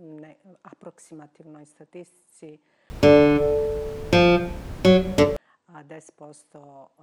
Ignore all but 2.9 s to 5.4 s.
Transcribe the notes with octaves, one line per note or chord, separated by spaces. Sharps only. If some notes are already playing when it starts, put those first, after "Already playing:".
D3
F3
F#3
D3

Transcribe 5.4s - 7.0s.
10%